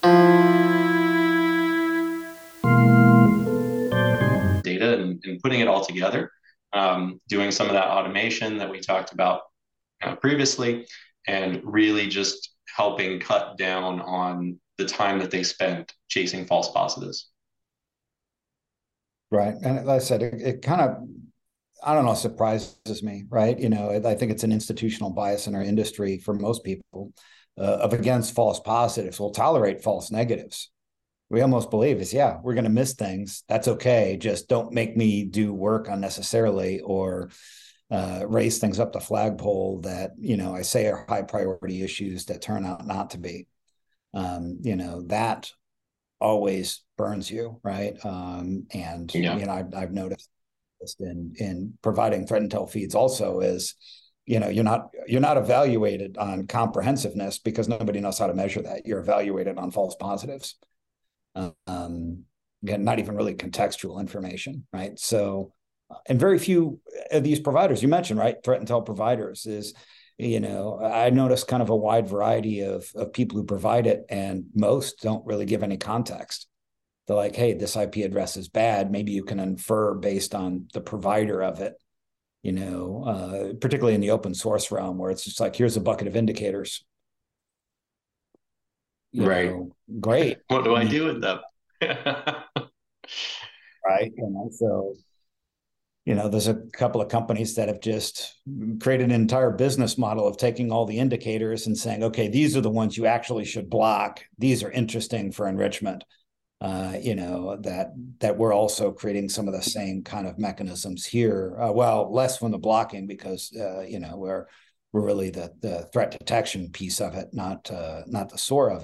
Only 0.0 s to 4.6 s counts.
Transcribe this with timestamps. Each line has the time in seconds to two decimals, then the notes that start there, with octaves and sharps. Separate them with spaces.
0.04 F3 E4
2.64 B2 E3 G#3 A#3 F5 C6
3.46 B3 A4
3.92 A#2 F#3 C5 D5 A5 G6
4.21 A2 C3 G3 D#4 G#5 C6
4.40 F#2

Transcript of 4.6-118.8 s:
data and, and putting it all together, um, doing some of that automation that we talked about uh, previously, and really just helping cut down on the time that they spend chasing false positives. Right, and like I said, it, it kind of I don't know, surprises me, right? You know, I think it's an institutional bias in our industry for most people uh, of against false positives. We'll tolerate false negatives. We almost believe is, yeah, we're going to miss things. That's okay. Just don't make me do work unnecessarily or uh, raise things up the flagpole that, you know, I say are high priority issues that turn out not to be. Um, you know, that always burns you, right? Um, and, yeah. you know, I've, I've noticed in in providing threat intel feeds also is you know you're not you're not evaluated on comprehensiveness because nobody knows how to measure that. You're evaluated on false positives. Um again not even really contextual information right? So and very few of these providers you mentioned right threat intel providers is you know i noticed kind of a wide variety of of people who provide it and most don't really give any context. They're like, hey, this IP address is bad. Maybe you can infer based on the provider of it, you know, uh, particularly in the open source realm where it's just like, here's a bucket of indicators. You right. Know, great. what do I do with them? right. You know, so, you know, there's a couple of companies that have just created an entire business model of taking all the indicators and saying, okay, these are the ones you actually should block. These are interesting for enrichment uh, you know that that we're also creating some of the same kind of mechanisms here. Uh, well, less from the blocking because uh, you know we're we're really the the threat detection piece of it, not uh, not the SOAR of